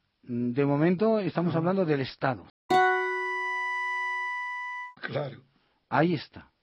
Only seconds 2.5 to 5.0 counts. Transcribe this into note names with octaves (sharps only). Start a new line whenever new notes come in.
F#4 F#5 B5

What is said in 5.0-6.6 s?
Claro. Ahí está.